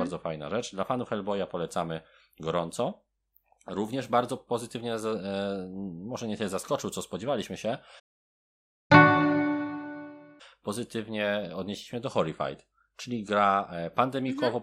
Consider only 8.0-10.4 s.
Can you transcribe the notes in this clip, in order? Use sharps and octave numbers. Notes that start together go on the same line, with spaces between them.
D4 F#4